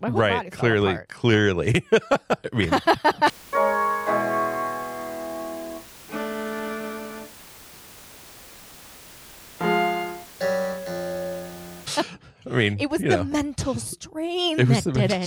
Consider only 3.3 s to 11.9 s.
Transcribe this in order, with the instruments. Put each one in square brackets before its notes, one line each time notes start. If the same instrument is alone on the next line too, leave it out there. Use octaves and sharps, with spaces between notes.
[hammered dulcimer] G#3 A#4 C#5
B2 E3 G#3
[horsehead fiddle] A3 D4
[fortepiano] F3 G#3 [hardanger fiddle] F5
[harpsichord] F#2 G3 [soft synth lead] C#5
[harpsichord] F2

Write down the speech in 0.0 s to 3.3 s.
My whole body right. fell Clearly. Clearly. I mean.